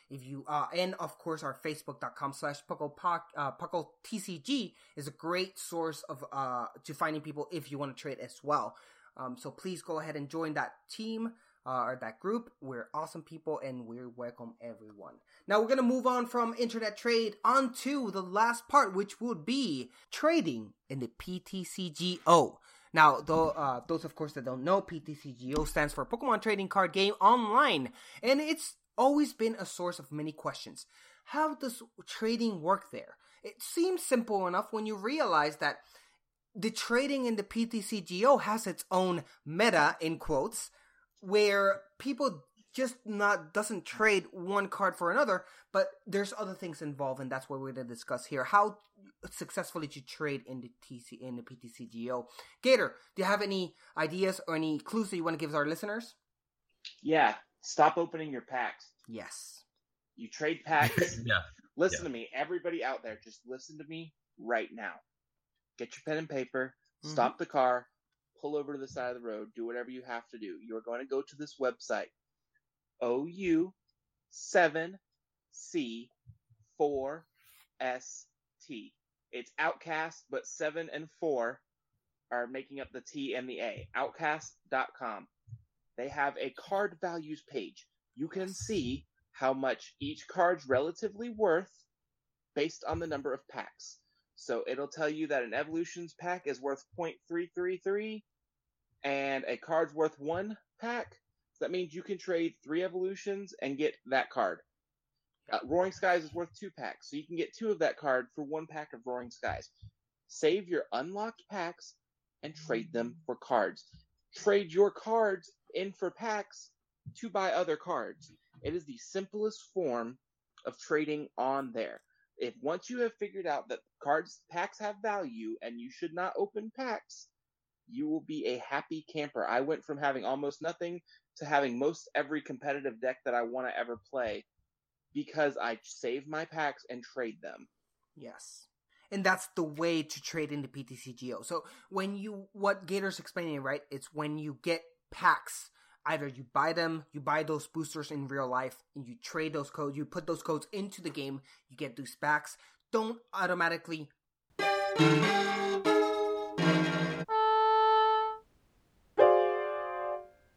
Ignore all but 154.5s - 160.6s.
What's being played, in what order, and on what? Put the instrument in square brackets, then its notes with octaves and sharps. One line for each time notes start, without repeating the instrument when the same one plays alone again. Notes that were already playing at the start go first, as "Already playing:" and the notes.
[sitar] G4 D5
D3 A4
G3 G4
D#4 G#4
E2 D#3
[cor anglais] A4
[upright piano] F#4 G#4 C5 D5 F5